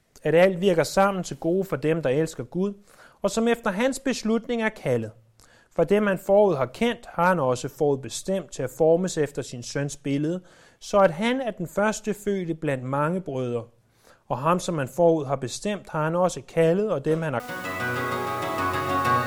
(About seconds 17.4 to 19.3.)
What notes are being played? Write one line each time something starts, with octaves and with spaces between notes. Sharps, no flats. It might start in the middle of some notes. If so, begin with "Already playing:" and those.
Already playing: B3
F#3 F#5
F#2 E5
B2 B4
C#4 G#4
F#3 G#4
B2 E4
F#3 E4
F#2 F#4
C#3 G#4
C#4 F#4
B2 F#4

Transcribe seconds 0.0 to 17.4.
at alt virker sammen til gode for dem, der elsker Gud, og som efter hans beslutning er kaldet. For dem, han forud har kendt, har han også forud bestemt til at formes efter sin søns billede, så at han er den første fødte blandt mange brødre. Og ham, som han forud har bestemt, har han også kaldet, og dem, han har